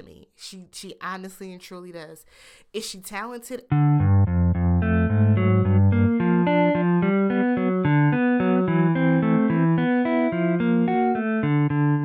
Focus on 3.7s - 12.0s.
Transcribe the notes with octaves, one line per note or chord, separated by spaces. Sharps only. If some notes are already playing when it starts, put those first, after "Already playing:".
D3
G2
F2
F2
A3
G#2
F#3
G2
A#3
F3
D4
F3
G3
B3
F#3
D3
B3
F#3
E3
C4
A3
E3
B3
E4
F3
A#3
F#4
A3
D3
D3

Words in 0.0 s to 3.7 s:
me. She she honestly and truly does. Is she talented?